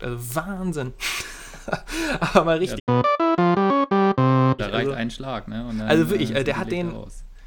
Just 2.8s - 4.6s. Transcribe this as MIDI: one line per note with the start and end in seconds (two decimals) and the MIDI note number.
2.88 3.01 47
3.04 3.15 74
3.20 3.34 64
3.38 3.54 53
3.57 3.70 55
3.70 3.84 61
3.91 4.11 55
4.18 4.52 48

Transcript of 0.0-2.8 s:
Also Wahnsinn. Aber mal richtig.